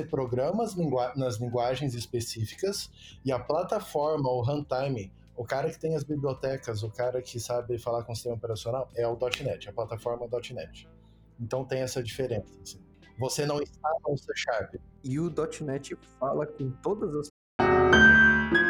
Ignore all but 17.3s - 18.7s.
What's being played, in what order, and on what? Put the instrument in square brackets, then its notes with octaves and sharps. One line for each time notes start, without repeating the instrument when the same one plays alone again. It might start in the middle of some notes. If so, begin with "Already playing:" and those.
[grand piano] E1 C3 F#4
[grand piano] D2 [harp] G6
[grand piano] F3 G#6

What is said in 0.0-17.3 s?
programa lingu nas linguagens específicas e a plataforma, o runtime, o cara que tem as bibliotecas, o cara que sabe falar com o sistema operacional é o .NET, a plataforma .NET. Então tem essa diferença. Assim. Você não instala o C Sharp. E o .NET fala com todas as